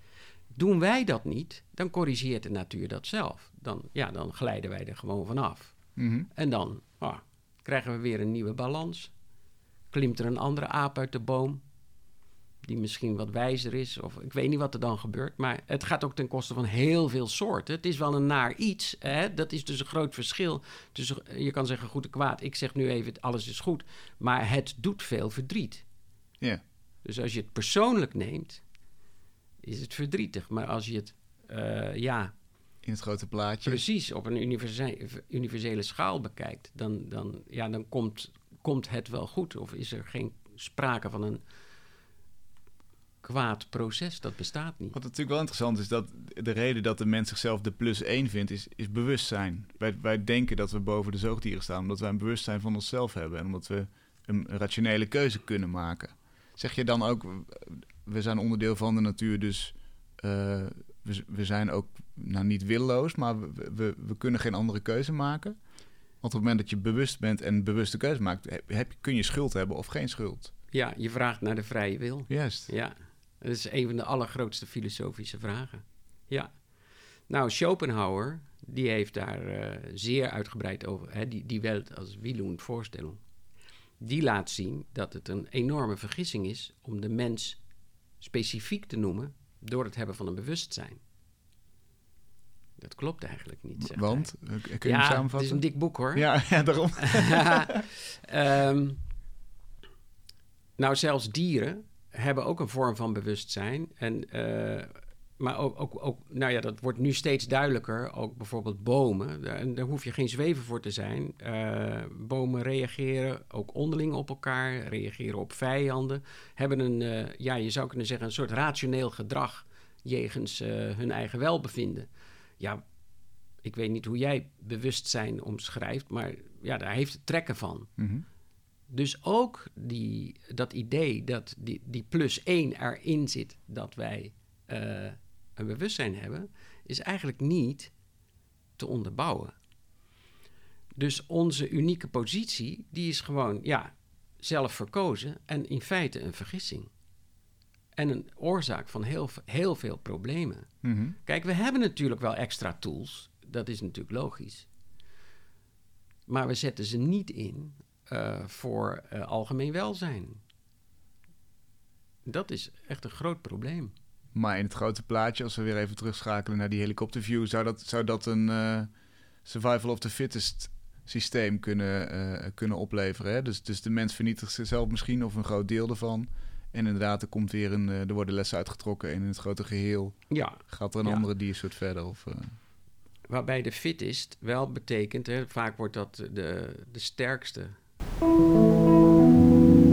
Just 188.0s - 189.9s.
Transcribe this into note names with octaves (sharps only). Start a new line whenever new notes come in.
E4
E3
A3
E3
E4
E3
B3
F#2
E3
F#2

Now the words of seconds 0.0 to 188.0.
Doen wij dat niet, dan corrigeert de natuur dat zelf. Dan, ja, dan glijden wij er gewoon vanaf. Mhm. En dan ah, krijgen we weer een nieuwe balans. Klimt er een andere aap uit de boom, die misschien wat wijzer is, of ik weet niet wat er dan gebeurt. Maar het gaat ook ten koste van heel veel soorten. Het is wel een naar iets. Hè? Dat is dus een groot verschil. tussen je kan zeggen goed en kwaad. Ik zeg nu even, alles is goed. Maar het doet veel verdriet. Ja. Dus als je het persoonlijk neemt, is het verdrietig. Maar als je het, eh, ja, In het grote plaatje. precies op een universe- universele schaal bekijkt, dan, dan, ja, dan komt, komt het wel goed. Of is er geen sprake van een kwaad proces? Dat bestaat niet. Wat natuurlijk wel interessant is, dat de reden dat de mens zichzelf de plus één vindt, is, is bewustzijn. Wij, wij denken dat we boven de zoogdieren staan, omdat wij een bewustzijn van onszelf hebben. En omdat we een rationele keuze kunnen maken. Zeg je dan ook, we zijn onderdeel van de natuur, dus eh, we, we zijn ook nou, niet willoos, maar we, we, we kunnen geen andere keuze maken? Want op het moment dat je bewust bent en een bewuste keuze maakt, heb, heb, kun je schuld hebben of geen schuld. Ja, je vraagt naar de vrije wil. Juist. Ja, dat is een van de allergrootste filosofische vragen. Ja. Nou, Schopenhauer, die heeft daar eh, zeer uitgebreid over, hè, die, die Welt als Willensvorstellung. Die laat zien dat het een enorme vergissing is om de mens specifiek te noemen door het hebben van een bewustzijn. Dat klopt eigenlijk niet. zegt Want, eh, kun je hij. hem ja, samenvatten? het is een dik boek hoor. Ja, ja, daarom. Ehm, nou, zelfs dieren hebben ook een vorm van bewustzijn. En, eh, maar ook, ook, ook, nou ja, dat wordt nu steeds duidelijker. Ook bijvoorbeeld bomen. Daar, daar hoef je geen zweven voor te zijn. Eh, bomen reageren ook onderling op elkaar, reageren op vijanden. Hebben een, eh, ja, je zou kunnen zeggen, een soort rationeel gedrag jegens hun eigen welbevinden. Ja, ik weet niet hoe jij bewustzijn omschrijft, maar ja, daar heeft het trekken van. Mhm. Dus ook die, dat idee dat die, die plus één erin zit dat wij eh, een bewustzijn hebben, is eigenlijk niet te onderbouwen. Dus onze unieke positie, die is gewoon, ja, zelf verkozen en in feite een vergissing. En een oorzaak van heel, heel veel problemen. Mhm. Kijk, we hebben natuurlijk wel extra tools. Dat is natuurlijk logisch. Maar we zetten ze niet in voor eh, algemeen welzijn. Dat is echt een groot probleem. Maar in het grote plaatje, als we weer even terugschakelen naar die helikopterview, zou dat, zou dat een eh, survival of the fittest systeem kunnen, eh, kunnen opleveren. Hè? Dus, dus de mens vernietigt zichzelf misschien of een groot deel ervan. En inderdaad, er, komt weer een, eh, er worden lessen uitgetrokken en in het grote geheel Ja, gaat er een Ja. andere diersoort verder. Of, eh, waarbij de fittest wel betekent, hè, vaak wordt dat de, de sterkste